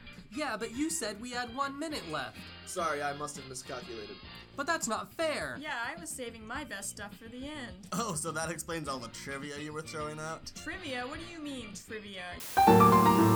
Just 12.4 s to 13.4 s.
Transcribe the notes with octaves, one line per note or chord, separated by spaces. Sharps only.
G5
A2 F#3 A#3 A5
D6
C6
A#5
A2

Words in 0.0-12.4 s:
Yeah, but you said we had one minute left. Sorry, I must have miscalculated. But that's not fair. Yeah, I was saving my best stuff for the end. Oh, so that explains all the trivia you were throwing out? Trivia? What do you mean, trivia?